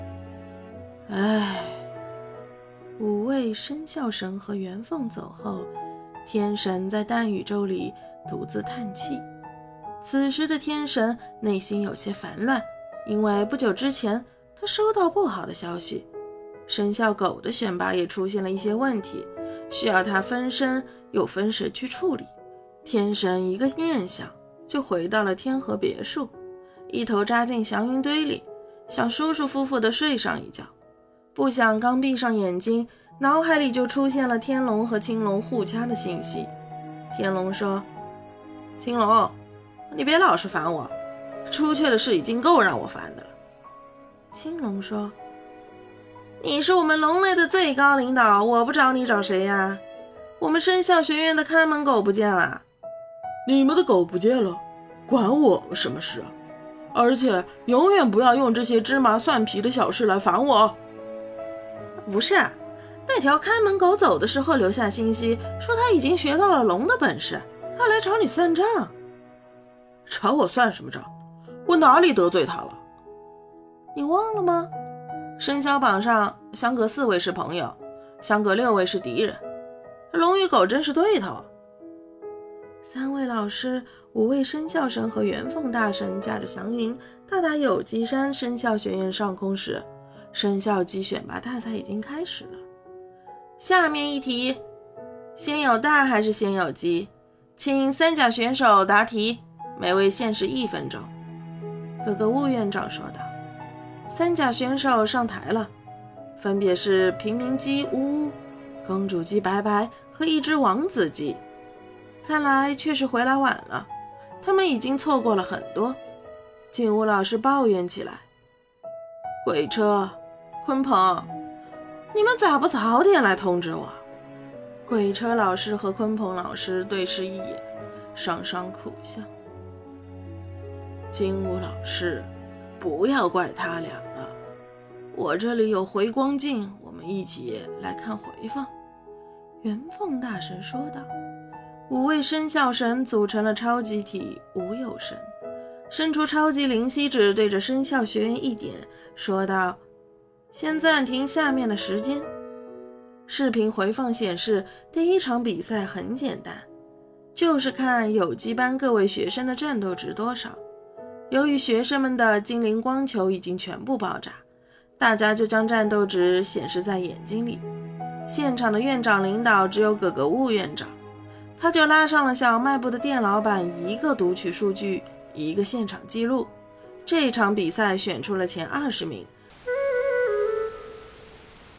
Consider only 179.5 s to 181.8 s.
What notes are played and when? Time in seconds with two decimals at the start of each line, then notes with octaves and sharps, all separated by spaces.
179.67 B4
179.75 C#5
179.92 B4
180.02 C#5
180.10 B4
180.28 G#4
180.46 A4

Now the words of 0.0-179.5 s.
唉，五位生肖神和元凤走后，天神在大宇宙里。独自叹气。此时的天神内心有些烦乱，因为不久之前他收到不好的消息，生肖狗的选拔也出现了一些问题，需要他分身又分神去处理。天神一个念想就回到了天河别墅，一头扎进祥云堆里，想舒舒服服的睡上一觉。不想刚闭上眼睛，脑海里就出现了天龙和青龙互掐的信息。天龙说。青龙，你别老是烦我，出去的事已经够让我烦的了。青龙说：“你是我们龙类的最高领导，我不找你找谁呀？我们生肖学院的看门狗不见了，你们的狗不见了，管我什么事啊？而且永远不要用这些芝麻蒜皮的小事来烦我。不是，那条看门狗走的时候留下信息，说他已经学到了龙的本事。”他来找你算账，找我算什么账？我哪里得罪他了？你忘了吗？生肖榜上相隔四位是朋友，相隔六位是敌人。龙与狗真是对头。三位老师、五位生肖神和元凤大神驾着祥云到达有机山生肖学院上空时，生肖鸡选拔大赛已经开始了。下面一题：先有蛋还是先有鸡？请三甲选手答题，每位限时一分钟。各个务院长说道。三甲选手上台了，分别是平民鸡呜呜、公主鸡白白和一只王子鸡。看来确实回来晚了，他们已经错过了很多。静武老师抱怨起来：“鬼车，鲲鹏，你们咋不早点来通知我？”鬼车老师和鲲鹏老师对视一眼，双双苦笑。金武老师，不要怪他俩了，我这里有回光镜，我们一起来看回放。元凤大神说道。五位生肖神组成了超级体无有神，伸出超级灵犀指对着生肖学员一点，说道：“先暂停下面的时间。”视频回放显示，第一场比赛很简单，就是看有机班各位学生的战斗值多少。由于学生们的精灵光球已经全部爆炸，大家就将战斗值显示在眼睛里。现场的院长领导只有葛格物院长，他就拉上了小卖部的店老板，一个读取数据，一个现场记录。这场比赛选出了前二十名，